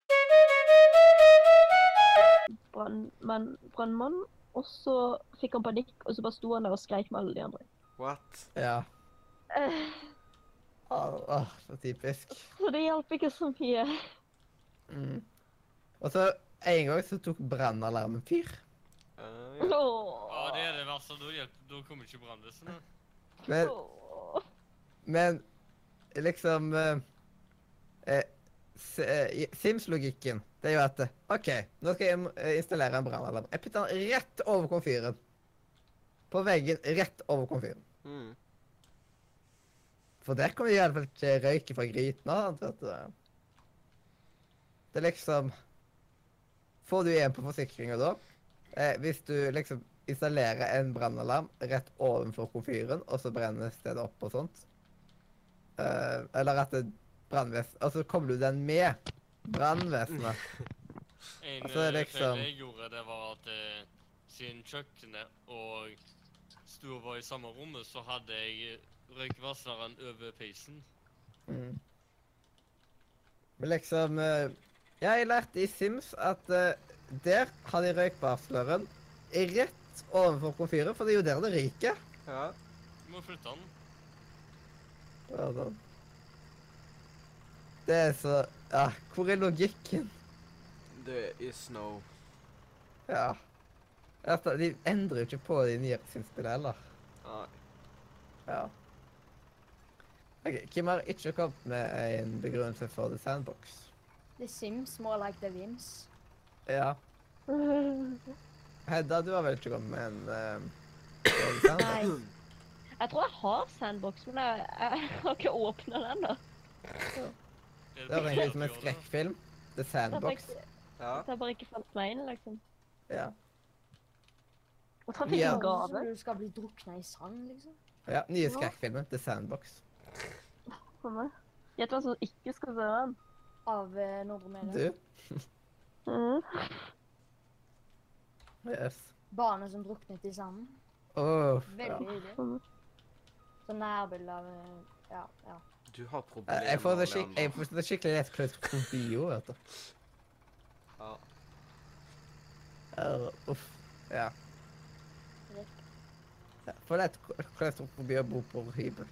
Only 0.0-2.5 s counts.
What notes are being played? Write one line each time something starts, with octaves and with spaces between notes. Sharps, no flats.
C#5
D#5
C#5
D#5
E5
D#5
E5
F#5
G#5
D#5
E5